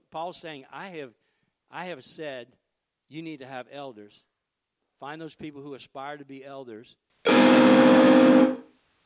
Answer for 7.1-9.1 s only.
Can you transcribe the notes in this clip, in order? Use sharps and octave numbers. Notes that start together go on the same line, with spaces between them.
B3 C4 D#4 G#4 A#4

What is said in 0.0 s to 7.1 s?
Paul's saying, I have, I have said you need to have elders. Find those people who aspire to be elders,